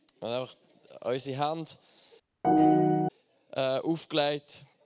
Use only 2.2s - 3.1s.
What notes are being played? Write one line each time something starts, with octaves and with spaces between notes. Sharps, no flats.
D#3 F#3 D#4 F#5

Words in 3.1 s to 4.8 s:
äh, aufgelegt,